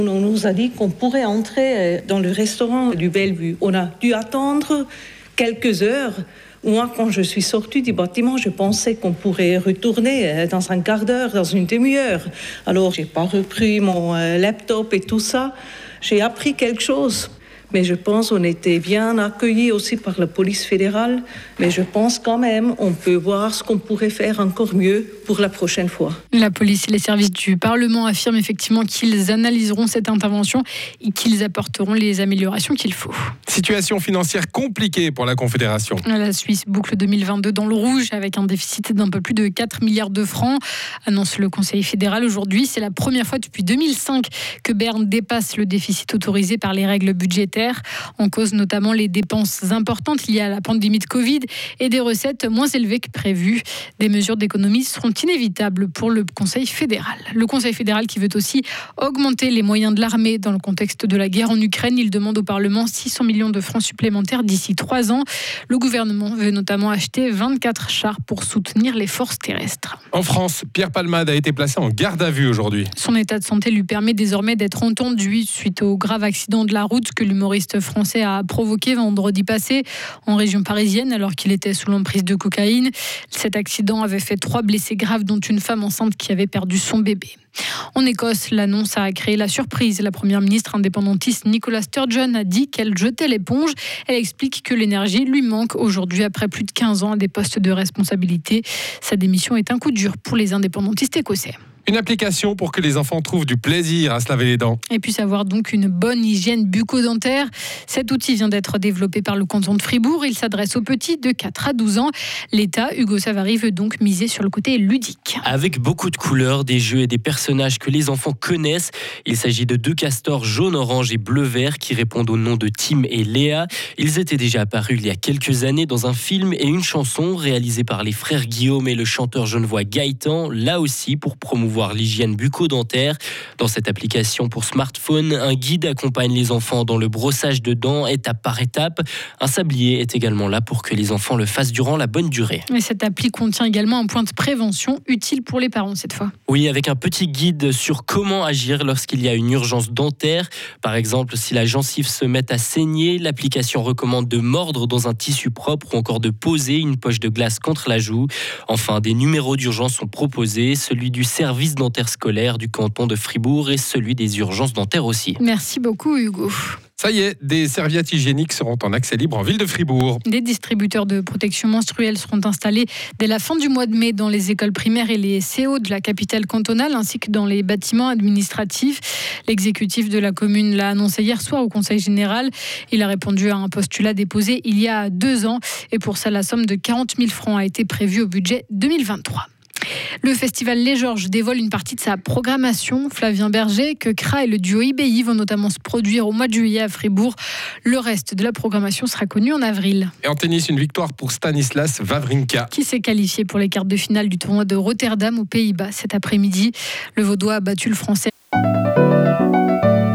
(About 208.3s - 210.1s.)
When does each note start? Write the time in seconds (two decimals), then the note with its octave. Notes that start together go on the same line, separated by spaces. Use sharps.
208.53 A2 F#3 B3 D4 F#5
208.64 E5
208.74 E5
208.85 D5
208.96 D3 F#3 B3 E4 B4
209.11 D5
209.25 E5
209.39 F#3 B3 D4 F#4
209.54 F#5
209.68 E5
209.83 A2 F#3 A3 D5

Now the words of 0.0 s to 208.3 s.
nous a dit qu'on pourrait entrer euh, dans le restaurant du Bellevue. On a dû attendre quelques heures. Moi, quand je suis sortie du bâtiment, je pensais qu'on pourrait retourner euh, dans un quart d'heure, dans une demi-heure. Alors, j'ai pas repris mon euh, laptop et tout ça. J'ai appris quelque chose mais je pense qu'on était bien accueillis aussi par la police fédérale. Mais je pense quand même on peut voir ce qu'on pourrait faire encore mieux pour la prochaine fois. La police et les services du Parlement affirment effectivement qu'ils analyseront cette intervention et qu'ils apporteront les améliorations qu'il faut. Situation financière compliquée pour la Confédération. La Suisse boucle 2022 dans le rouge avec un déficit d'un peu plus de 4 milliards de francs, annonce le Conseil fédéral aujourd'hui. C'est la première fois depuis 2005 que Berne dépasse le déficit autorisé par les règles budgétaires. En cause notamment les dépenses importantes liées à la pandémie de Covid et des recettes moins élevées que prévues. Des mesures d'économie seront inévitables pour le Conseil fédéral. Le Conseil fédéral qui veut aussi augmenter les moyens de l'armée dans le contexte de la guerre en Ukraine. Il demande au Parlement 600 millions de francs supplémentaires d'ici trois ans. Le gouvernement veut notamment acheter 24 chars pour soutenir les forces terrestres. En France, Pierre Palmade a été placé en garde à vue aujourd'hui. Son état de santé lui permet désormais d'être entendu suite au grave accident de la route que l'humoriste français a provoqué vendredi passé en région parisienne alors qu'il était sous l'emprise de cocaïne. Cet accident avait fait trois blessés graves dont une femme enceinte qui avait perdu son bébé. En Écosse, l'annonce a créé la surprise. La première ministre indépendantiste Nicola Sturgeon a dit qu'elle jetait l'éponge. Elle explique que l'énergie lui manque aujourd'hui après plus de 15 ans à des postes de responsabilité. Sa démission est un coup dur pour les indépendantistes écossais. Une application pour que les enfants trouvent du plaisir à se laver les dents. Et puissent avoir donc une bonne hygiène bucco-dentaire. Cet outil vient d'être développé par le canton de Fribourg. Il s'adresse aux petits de 4 à 12 ans. L'État, Hugo Savary, veut donc miser sur le côté ludique. Avec beaucoup de couleurs, des jeux et des personnages que les enfants connaissent. Il s'agit de deux castors jaune, orange et bleu-vert qui répondent au nom de Tim et Léa. Ils étaient déjà apparus il y a quelques années dans un film et une chanson réalisée par les frères Guillaume et le chanteur genevois Gaëtan, là aussi pour promouvoir voir l'hygiène bucco-dentaire. Dans cette application pour smartphone, un guide accompagne les enfants dans le brossage de dents étape par étape. Un sablier est également là pour que les enfants le fassent durant la bonne durée. Mais cette appli contient également un point de prévention utile pour les parents cette fois. Oui, avec un petit guide sur comment agir lorsqu'il y a une urgence dentaire. Par exemple, si la gencive se met à saigner, l'application recommande de mordre dans un tissu propre ou encore de poser une poche de glace contre la joue. Enfin, des numéros d'urgence sont proposés, celui du service dentaire scolaire du canton de Fribourg et celui des urgences dentaires aussi. Merci beaucoup Hugo. Ça y est, des serviettes hygiéniques seront en accès libre en ville de Fribourg. Des distributeurs de protection menstruelle seront installés dès la fin du mois de mai dans les écoles primaires et les CO de la capitale cantonale ainsi que dans les bâtiments administratifs. L'exécutif de la commune l'a annoncé hier soir au Conseil général. Il a répondu à un postulat déposé il y a deux ans et pour ça la somme de 40 000 francs a été prévue au budget 2023. Le festival Les Georges dévoile une partie de sa programmation. Flavien Berger, que Kra et le duo IBI vont notamment se produire au mois de juillet à Fribourg. Le reste de la programmation sera connu en avril. Et en tennis, une victoire pour Stanislas Wawrinka. Qui s'est qualifié pour les quarts de finale du tournoi de Rotterdam aux Pays-Bas cet après-midi. Le Vaudois a battu le Français